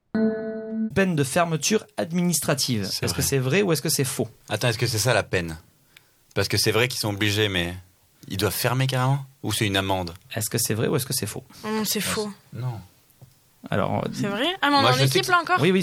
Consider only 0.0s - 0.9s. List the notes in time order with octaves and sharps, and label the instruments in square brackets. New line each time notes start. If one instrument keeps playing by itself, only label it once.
[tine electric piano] A3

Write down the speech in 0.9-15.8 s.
peine de fermeture administrative. Est-ce que c'est vrai ou est-ce que c'est faux? Attends, est-ce que c'est ça la peine? Parce que c'est vrai qu'ils sont obligés, mais ils doivent fermer carrément? Ou c'est une amende? Est-ce que c'est vrai ou est-ce que c'est faux? Non, c'est faux. Non. Alors, C'est vrai Ah, mais on Moi, est en équipe que- là encore oui, oui,